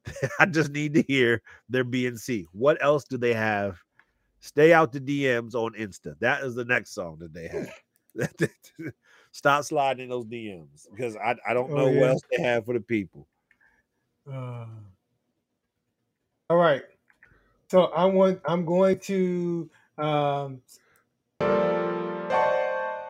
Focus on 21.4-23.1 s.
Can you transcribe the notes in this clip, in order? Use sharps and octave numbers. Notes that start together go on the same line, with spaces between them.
F3 G3 A#3 F4 A4 D5
C5 D5 D#5 F#5 A5 C#6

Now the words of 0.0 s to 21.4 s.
I just need to hear their B and C. What else do they have? Stay out the DMs on Insta. That is the next song that they have. Stop sliding in those DMs because I, I don't Oh, know yeah. what else they have for the people. Uh, all right. So I want I'm going to um